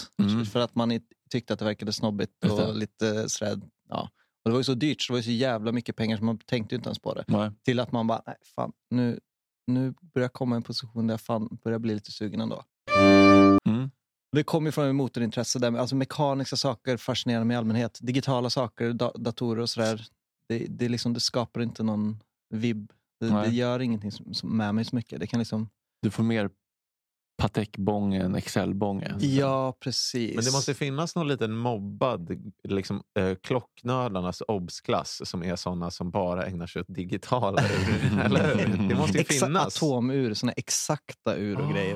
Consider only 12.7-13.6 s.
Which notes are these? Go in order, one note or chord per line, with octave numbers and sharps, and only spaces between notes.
G2 D5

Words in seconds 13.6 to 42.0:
Mm. Det kommer från motorintresse. Där, alltså mekaniska saker fascinerar mig i allmänhet. Digitala saker, da, datorer och sådär. Det, det, liksom, det skapar inte någon vibb. Det, det gör ingenting med mig så mycket. Det kan liksom, Du får mer Patek-bånge än Excel-bånge. ja, precis. Men det måste finnas någon liten mobbad liksom, eh, klocknördarnas obsklass som är sådana som bara ägnar sig åt digitala ur. Eller hur? Det måste ju Exa- finnas. Atomur, såna exakta ur och grejer.